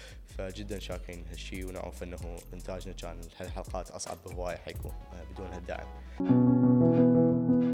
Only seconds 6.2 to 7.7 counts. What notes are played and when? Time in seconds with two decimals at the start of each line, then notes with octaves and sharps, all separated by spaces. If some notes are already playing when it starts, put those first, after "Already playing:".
Already playing: F#3 C#4
6.29 B2
6.47 C#4
6.63 B2
6.80 E3
6.98 B3
7.15 E3
7.31 E3
7.49 B3